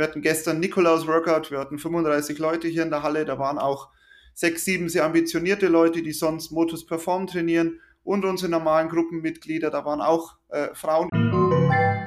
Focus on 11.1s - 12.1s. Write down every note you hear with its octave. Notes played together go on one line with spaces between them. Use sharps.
A2 E3 A#3
G2 F#4 C6
C#3 F3 B4
G#2 G5 A6 C7